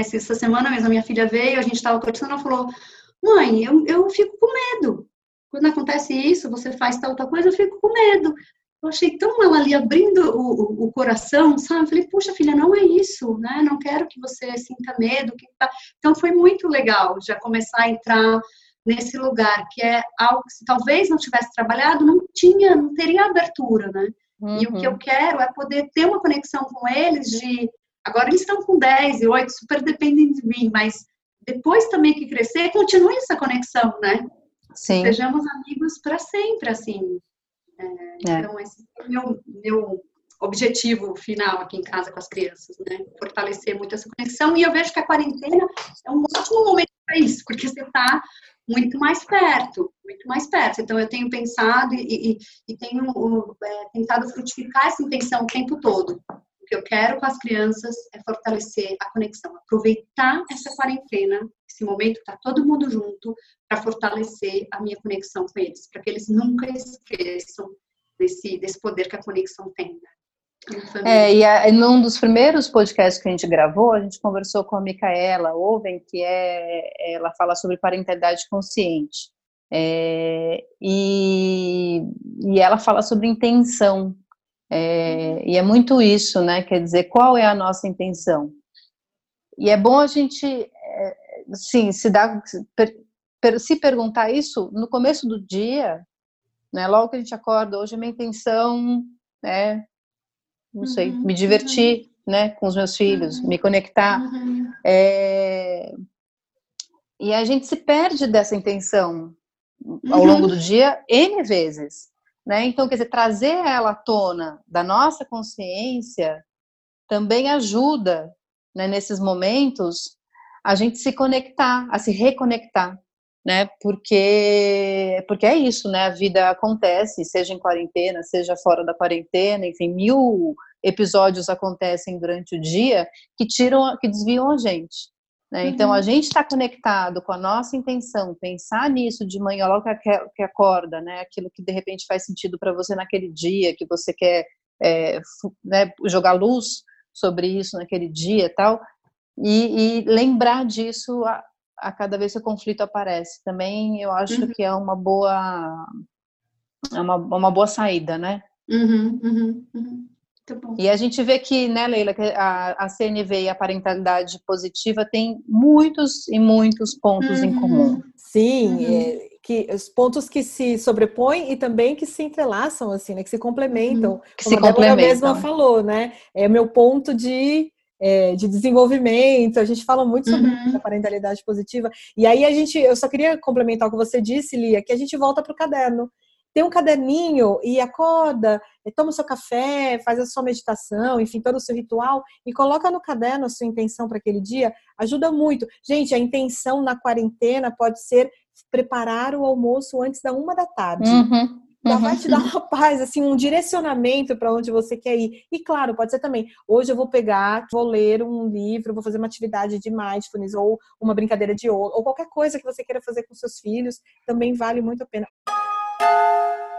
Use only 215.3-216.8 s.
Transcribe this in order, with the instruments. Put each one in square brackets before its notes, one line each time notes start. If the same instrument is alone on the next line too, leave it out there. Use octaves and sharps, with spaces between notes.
[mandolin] G#5 D#6
[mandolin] G#4 A5 F#6 [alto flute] F5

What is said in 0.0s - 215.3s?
Essa semana mesmo a minha filha veio, a gente estava conversando, ela falou, mãe, eu, eu fico com medo. Quando acontece isso, você faz tal, tal coisa, eu fico com medo eu achei tão ela ali abrindo o, o, coração, sabe? Eu falei, puxa, filha, não é isso, né? Não quero que você sinta medo. Que tá... Então foi muito legal já começar a entrar nesse lugar, que é algo que se talvez não tivesse trabalhado, não tinha, não teria abertura, né? Uhum. E o que eu uhum. quero é poder ter uma conexão com eles de agora eles estão com 10 e 8, super dependem de mim, mas depois também que crescer, continue essa conexão, né? Sim. Sejamos amigos para sempre, assim. É, é. Então, esse é o meu, meu objetivo final aqui em casa com as crianças, né? Fortalecer muito essa conexão. E eu vejo que a quarentena é um ótimo momento para isso, porque você está muito mais perto, muito mais perto. Então, eu tenho pensado e, e, e tenho é, tentado frutificar essa intenção o tempo todo. O que eu quero com as crianças é fortalecer a conexão, aproveitar essa quarentena, esse momento que está todo mundo junto, para fortalecer a minha conexão com eles, para que eles nunca esqueçam desse, desse poder que a conexão tem. Né? É, e a, num dos primeiros podcasts que a gente gravou, a gente conversou com a Micaela Oven, que é, ela fala sobre parentalidade consciente. É, e, e ela fala sobre intenção. É, e é muito isso, né? Quer dizer, qual é a nossa intenção? E é bom a gente, é, sim, se dar, se perguntar isso no começo do dia, né? Logo que a gente acorda, hoje a minha intenção é não uhum, sei, me divertir, uhum. né, com os meus filhos, uhum. me conectar. Uhum. É... E a gente se perde dessa intenção ao longo uhum. do dia N vezes, né? Então, quer dizer, trazer ela à tona da nossa consciência também ajuda, né, nesses momentos, a gente se conectar, a se reconectar né? Porque porque é isso, né? A vida acontece, seja em quarentena, seja fora da quarentena, enfim, mil episódios acontecem durante o dia que tiram, que desviam a gente. Né? Uhum. Então a gente está conectado com a nossa intenção, pensar nisso de manhã logo que acorda, né? Aquilo que de repente faz sentido para você naquele dia, que você quer é, né, jogar luz sobre isso naquele dia, tal. E, e lembrar disso a cada vez que o conflito aparece. Também eu acho uhum. que é uma boa é uma, uma boa saída, né? Uhum, uhum, uhum. E a gente vê que, né, Leila, que a, a CNV e a parentalidade positiva têm muitos e muitos pontos em comum. Uhum. Sim, uhum. é, que os pontos que se sobrepõem e também que se entrelaçam, assim, né, que se complementam. Uhum. Que como se a complementam. mesma falou, né? É meu ponto de é, de desenvolvimento, a gente fala muito sobre uhum. a parentalidade positiva. E aí a gente, eu só queria complementar o que você disse, Lia, que a gente volta para o caderno. Tem um caderninho e acorda, toma o seu café, faz a sua meditação, enfim, todo o seu ritual e coloca no caderno a sua intenção para aquele dia, ajuda muito. Gente, a intenção na quarentena pode ser preparar o almoço antes da uma da tarde. Uhum já uhum. vai te dar uma paz, assim, um direcionamento para onde você quer ir. E claro, pode ser também, hoje eu vou pegar, vou ler um livro, vou fazer uma atividade de mindfulness ou uma brincadeira de ou, ou qualquer coisa que você queira fazer com seus filhos, também vale muito a pena.